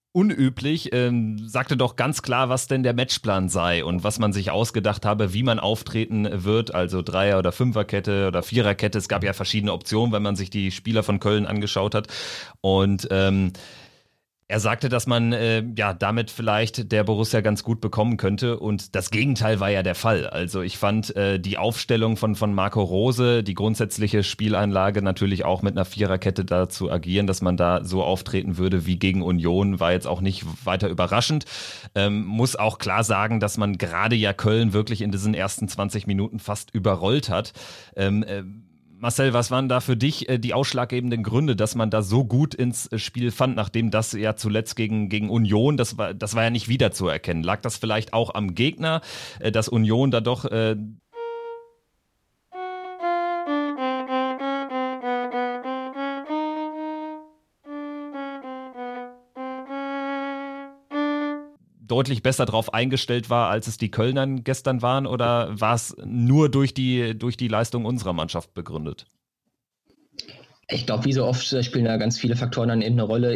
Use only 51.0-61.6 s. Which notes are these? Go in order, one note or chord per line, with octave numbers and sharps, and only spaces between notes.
A#4
F#4
F4
D4
C4
C4
C#4
C4
B3
B3
C4
C#4
D#4
D#4
D4
C#4
C4
B3
C4
C#4
D4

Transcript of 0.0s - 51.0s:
unüblich, ähm, sagte doch ganz klar, was denn der Matchplan sei und was man sich ausgedacht habe, wie man auftreten wird, also Dreier- oder Fünferkette oder Viererkette. Es gab ja verschiedene Optionen, wenn man sich die Spieler von Köln angeschaut hat. Und ähm, er sagte, dass man äh, ja damit vielleicht der Borussia ganz gut bekommen könnte und das Gegenteil war ja der Fall. Also ich fand äh, die Aufstellung von von Marco Rose, die grundsätzliche Spieleinlage natürlich auch mit einer Viererkette da zu agieren, dass man da so auftreten würde wie gegen Union, war jetzt auch nicht weiter überraschend. Ähm, muss auch klar sagen, dass man gerade ja Köln wirklich in diesen ersten 20 Minuten fast überrollt hat. Ähm, äh, Marcel, was waren da für dich äh, die ausschlaggebenden Gründe, dass man da so gut ins äh, Spiel fand, nachdem das ja zuletzt gegen, gegen Union, das war, das war ja nicht wiederzuerkennen. Lag das vielleicht auch am Gegner, äh, dass Union da doch äh,